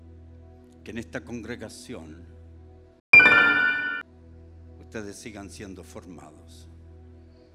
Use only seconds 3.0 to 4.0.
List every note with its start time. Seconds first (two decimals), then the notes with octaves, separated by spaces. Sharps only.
3.13 D7
3.19 F#6
3.26 A6
3.32 F6
3.38 F#6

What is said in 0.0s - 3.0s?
que en esta congregación